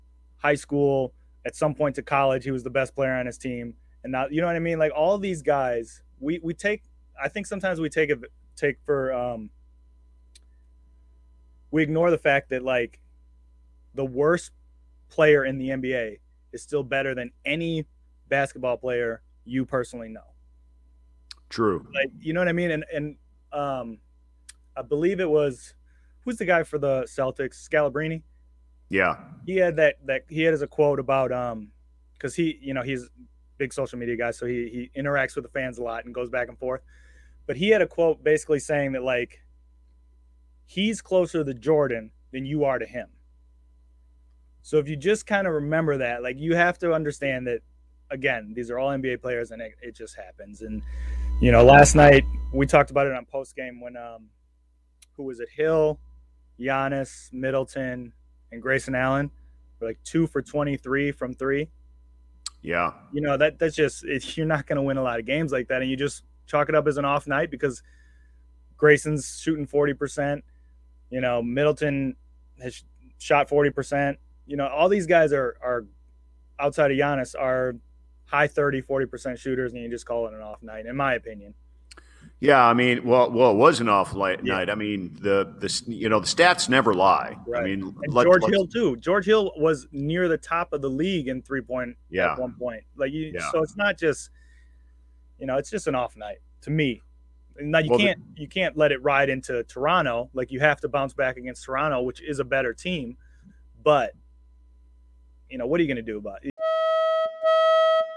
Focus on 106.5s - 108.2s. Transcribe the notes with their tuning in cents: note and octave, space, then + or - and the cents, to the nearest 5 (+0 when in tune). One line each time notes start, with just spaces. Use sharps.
E5 -40
E5 -40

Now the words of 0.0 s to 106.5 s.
high school, at some point to college, he was the best player on his team. And now, you know what I mean? Like all these guys, we we take. I think sometimes we take a take for um, we ignore the fact that like the worst player in the NBA is still better than any basketball player you personally know. True. Like you know what I mean? And and um, I believe it was who's the guy for the Celtics? Scalabrine. Yeah. He had that that he had as a quote about um because he you know he's big social media guy so he he interacts with the fans a lot and goes back and forth. But he had a quote basically saying that like he's closer to Jordan than you are to him. So if you just kind of remember that, like you have to understand that again, these are all NBA players and it, it just happens. And you know, last night we talked about it on post game when um who was it? Hill, Giannis, Middleton, and Grayson Allen were like two for 23 from three. Yeah. You know, that that's just, it, you're not going to win a lot of games like that. And you just chalk it up as an off night because Grayson's shooting 40%. You know, Middleton has shot 40%. You know, all these guys are, are outside of Giannis are high 30, 40% shooters, and you just call it an off night, in my opinion. Yeah, I mean, well, well, it was an off night. Yeah. I mean, the the you know the stats never lie. Right. I mean, let, George Hill too. George Hill was near the top of the league in three point yeah. at one point. Like you, yeah. so it's not just you know, it's just an off night to me. Now you well, can't the, you can't let it ride into Toronto. Like you have to bounce back against Toronto, which is a better team. But you know, what are you going to do about it?